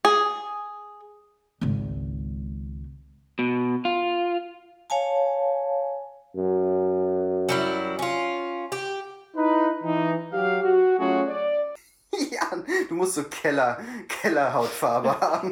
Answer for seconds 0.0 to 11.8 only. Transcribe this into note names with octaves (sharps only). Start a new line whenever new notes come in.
G#4
G#1 C#2
B2
F4
C#5 F5 G#5 A5
F#2
F#3 G3 E4
C#4 F4
G4
D#4 E4 B4
E3 D#4
F#3 G4 F5
F#4
F#3 A3 C#4 F4 F#4 G#4
D5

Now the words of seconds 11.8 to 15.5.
Ja, du musst so Keller, Kellerhautfarbe haben.